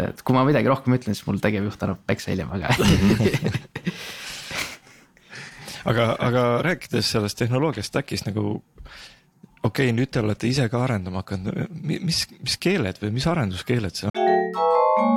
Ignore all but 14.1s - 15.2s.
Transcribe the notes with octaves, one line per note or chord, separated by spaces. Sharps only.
A3 F#4 G#4 E5 F5 G5
F#3 A4
B4 E5 G#5 A#5 C#6 E6
C5 D#5 A5 C6 C#6
G#3 A#3 C#5 G#5 C#6